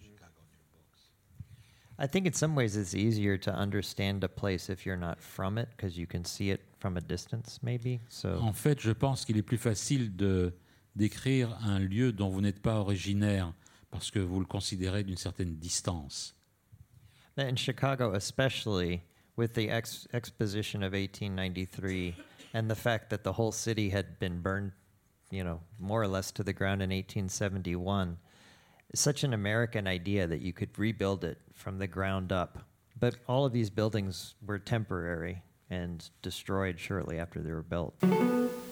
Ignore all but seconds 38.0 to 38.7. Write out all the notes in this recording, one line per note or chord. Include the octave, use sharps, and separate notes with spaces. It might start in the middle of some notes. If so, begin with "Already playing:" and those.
F#3
A4
B3